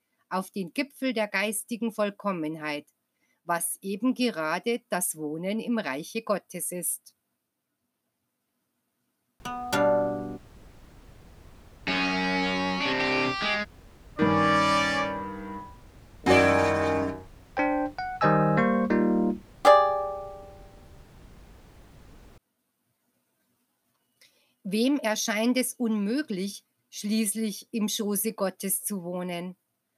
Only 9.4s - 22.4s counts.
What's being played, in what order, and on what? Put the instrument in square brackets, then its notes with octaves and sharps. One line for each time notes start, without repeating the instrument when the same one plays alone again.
[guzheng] B3
B2 G3 D4 F5
[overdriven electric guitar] F#2 [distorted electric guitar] C#4
[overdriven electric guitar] C3 D4
[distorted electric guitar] G4
[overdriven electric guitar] G#3
[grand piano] G2 D#3 [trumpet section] C#4 D5
[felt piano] F#2 [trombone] D#3 [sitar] G3 E4 [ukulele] F#4 D5
[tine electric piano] D4 C5 G5
F#5
D#3 G3 C5 D#5 G#5 E6
G3 A#3 C5 C#6
G3 A#3 D#4 F4
[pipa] G4 G#4 D5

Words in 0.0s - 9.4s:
auf den Gipfel der geistigen Vollkommenheit, was eben gerade das Wohnen im Reiche Gottes ist.